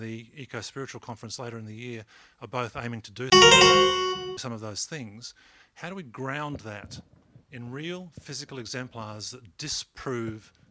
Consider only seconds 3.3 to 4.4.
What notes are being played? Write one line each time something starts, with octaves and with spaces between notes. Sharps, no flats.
F#4
A#4
C5
F#4